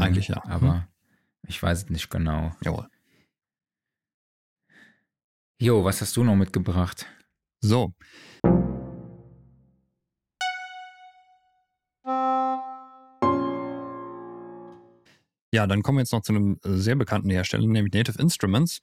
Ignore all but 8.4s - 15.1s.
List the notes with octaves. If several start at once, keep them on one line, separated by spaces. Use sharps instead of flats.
C2 A#2 F3
F#5
C4
A#1 C#4 C6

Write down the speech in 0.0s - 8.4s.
Eigentlich ja. Aber hm. ich weiß es nicht genau. Jawohl. Jo, was hast du noch mitgebracht? So.